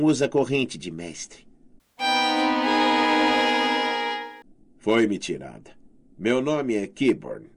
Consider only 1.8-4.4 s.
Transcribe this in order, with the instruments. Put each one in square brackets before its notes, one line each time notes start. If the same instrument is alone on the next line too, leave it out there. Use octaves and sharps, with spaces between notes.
[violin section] B3 C4 D#4 [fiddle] G5
[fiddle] G#4 A#4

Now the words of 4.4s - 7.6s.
Foi-me tirada. Meu nome é Kiborn,